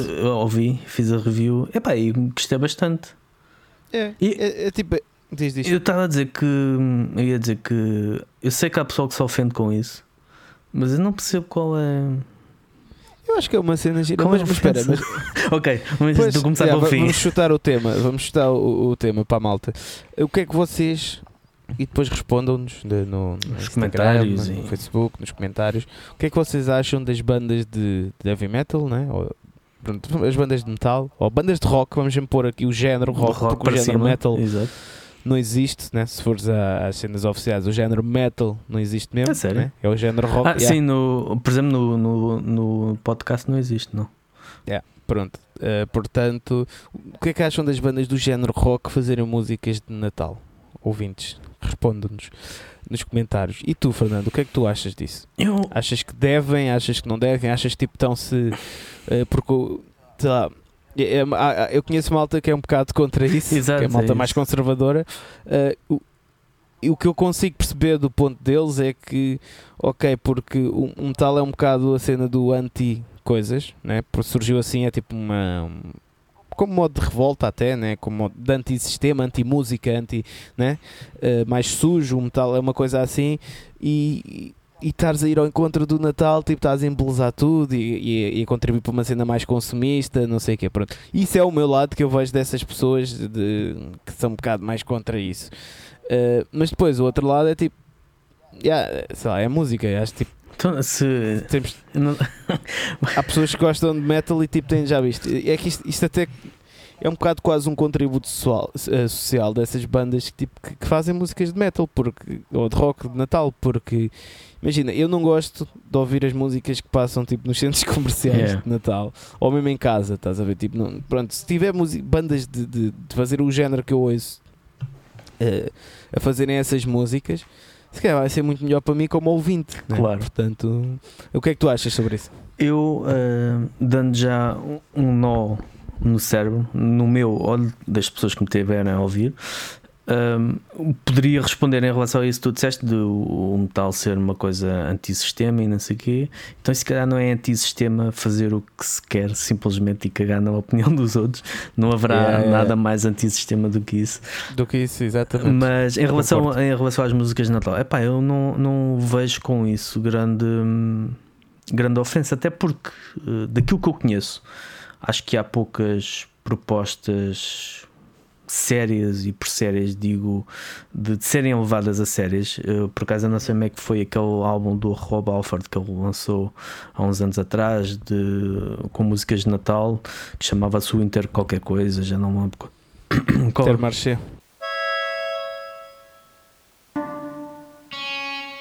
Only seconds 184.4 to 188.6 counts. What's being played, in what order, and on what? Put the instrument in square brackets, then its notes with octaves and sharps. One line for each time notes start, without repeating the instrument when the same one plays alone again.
[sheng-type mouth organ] C#5 E5
[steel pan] D4
[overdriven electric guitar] C#4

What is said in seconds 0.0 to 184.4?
eu ouvi, fiz a review. Epá, e gostei bastante. É, E- é, é tipo. Diz, diz. Eu estava a dizer que. Eu ia dizer que. Eu sei que há pessoal que se ofende com isso, mas eu não percebo qual é. Eu acho que é uma cena gira. Qual é Mas, mas espera, mas ok, mas Pois, a começar yeah, pelo fim. Vamos chutar o tema, vamos chutar o, o tema para a malta. O que é que vocês. E depois respondam-nos no, no Nos comentários no Facebook, nos comentários. O que é que vocês acham das bandas de, de heavy metal, né? Ou, pronto, as bandas de metal, ou bandas de rock, vamos pôr aqui o género rock, porque o género cima. metal Exato. Não existe, né? Se fores às cenas oficiais, o género metal não existe mesmo. É sério? né? É o género rock. Ah, yeah. sim, no, por exemplo, no, no, no podcast não existe, não. Pronto, eh, portanto, o que é que acham das bandas do género rock fazerem músicas de Natal? ouvintes. Responda-nos nos comentários. E tu, Fernando, o que é que tu achas disso? Eu, Achas que devem? Achas que não devem? Achas que tipo estão-se. eh, porque, sei lá. É- é- eu conheço malta que é um bocado contra isso, Exato, que é malta é mais conservadora. o, e o que eu consigo perceber do ponto deles é que, ok, porque o, o metal é um bocado a cena do anti-coisas, né? porque surgiu assim, é tipo uma. um- como modo de revolta até, né? como de anti-sistema, anti-música, anti, né? Eh, mais sujo, o metal é uma coisa assim e, e estares a ir ao encontro do Natal, tipo, estás a embelezar tudo e, e- e a contribuir para uma cena mais consumista, não sei o quê, pronto. Isso é o meu lado que eu vejo dessas pessoas de- que são um bocado mais contra isso. Eh, mas depois o outro lado é tipo, yeah, sei lá, é música, acho tipo, então, se, temos, não- há pessoas que gostam de metal e tipo, têm já visto. É que isto, isto até é um bocado quase um contributo social, eh, social dessas bandas que, tipo, que, que fazem músicas de metal porque, ou de rock de Natal, porque imagina, eu não gosto de ouvir as músicas que passam tipo, nos centros comerciais Yeah. de Natal ou mesmo em casa, estás a ver? Tipo, não- pronto, se tiver musi- bandas de, de, de fazer o género que eu ouço eh, a fazerem essas músicas. Se calhar vai ser muito melhor para mim como ouvinte. né? Claro. Portanto, o que é que tu achas sobre isso? eu ah, dando já um- nó no cérebro, no meu ou das pessoas que me tiverem a ouvir, ah, poderia responder em relação a isso que tu disseste de o metal ser uma coisa antissistema e não sei o quê. Então, se calhar não é antissistema fazer o que se quer simplesmente e cagar na opinião dos outros. Não haverá Yeah, yeah. nada mais antissistema do que isso. Do que isso, exatamente. Mas em relação, Concordo. em relação às músicas de Natal, epá, eu não, não vejo com isso grande, grande ofensa, até porque eh, daquilo que eu conheço, acho que há poucas propostas sérias e por sérias digo de, de serem levadas a sérias. Eu, por acaso eu não sei como é que foi aquele álbum do Rob Alford que ele lançou há uns anos atrás de, com músicas de Natal que chamava-se Winter qualquer coisa, já não me lembro qual- Intermarché.